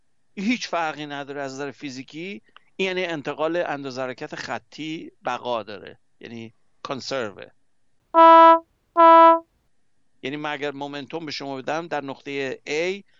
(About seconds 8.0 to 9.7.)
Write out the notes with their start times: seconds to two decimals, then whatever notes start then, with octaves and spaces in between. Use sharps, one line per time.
8.16 E4
8.98 E4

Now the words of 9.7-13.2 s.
یعنی من اگر مومنتوم به شما بدم در نقطه A